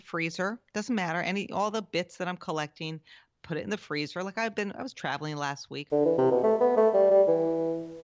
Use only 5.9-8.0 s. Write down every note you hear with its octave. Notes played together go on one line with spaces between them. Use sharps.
D3
E3
C3
B2
A3
B3
A3
G3
G3
E3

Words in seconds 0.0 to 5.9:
freezer. Doesn't matter any all the bits that I'm collecting put it in the freezer. Like I've been, I was traveling last week.